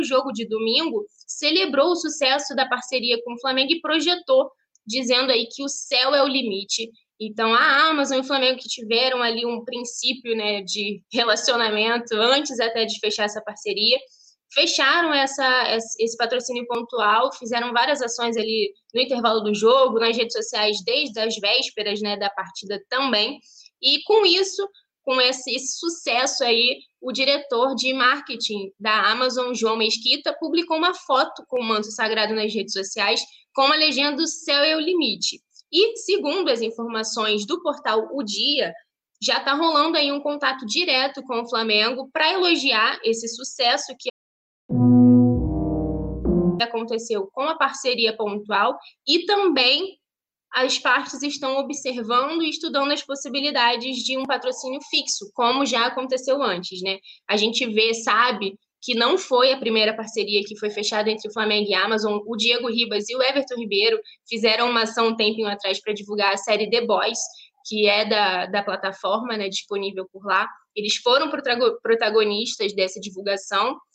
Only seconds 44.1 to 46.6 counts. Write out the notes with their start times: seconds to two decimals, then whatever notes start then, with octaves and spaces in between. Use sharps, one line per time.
44.71 A#2 B3
45.35 B1 G2 D#3
46.25 A2 F3 F#3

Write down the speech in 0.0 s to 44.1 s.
jogo de domingo, celebrou o sucesso da parceria com o Flamengo e projetou dizendo aí que o céu é o limite. Então, a Amazon e o Flamengo que tiveram ali um princípio né, de relacionamento antes até de fechar essa parceria, fecharam essa, esse patrocínio pontual, fizeram várias ações ali no intervalo do jogo, nas redes sociais, desde as vésperas né, da partida também. E com isso, com esse, esse sucesso aí, o diretor de marketing da Amazon, João Mesquita, publicou uma foto com o manto sagrado nas redes sociais, com a legenda "O Céu é o Limite. E, segundo as informações do portal O Dia, já está rolando aí um contato direto com o Flamengo para elogiar esse sucesso que